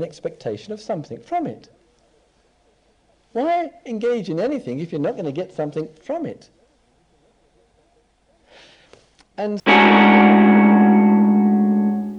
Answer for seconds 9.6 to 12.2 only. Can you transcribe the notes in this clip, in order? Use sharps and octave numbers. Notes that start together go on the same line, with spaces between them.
A2 G#3 C#4 D4 F#4 G#4